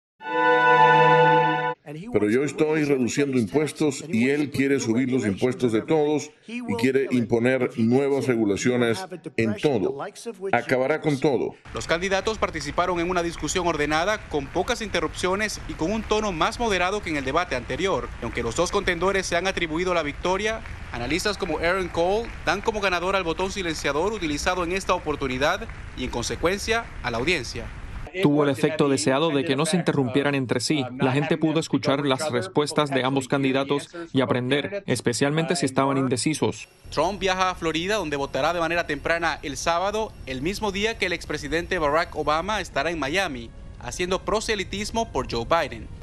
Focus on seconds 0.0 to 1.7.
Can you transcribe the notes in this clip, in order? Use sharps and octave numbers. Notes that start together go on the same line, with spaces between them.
D#3 B4 F#5 A5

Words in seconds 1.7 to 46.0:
Pero yo estoy reduciendo impuestos y él quiere subir los impuestos de todos y quiere imponer nuevas regulaciones en todo. Acabará con todo. Los candidatos participaron en una discusión ordenada con pocas interrupciones y con un tono más moderado que en el debate anterior. Aunque los dos contendores se han atribuido la victoria, analistas como Aaron Cole dan como ganador al botón silenciador utilizado en esta oportunidad y en consecuencia a la audiencia tuvo el efecto deseado de que no se interrumpieran entre sí. La gente pudo escuchar las respuestas de ambos candidatos y aprender, especialmente si estaban indecisos. Trump viaja a Florida, donde votará de manera temprana el sábado, el mismo día que el expresidente Barack Obama estará en Miami, haciendo proselitismo por Joe Biden.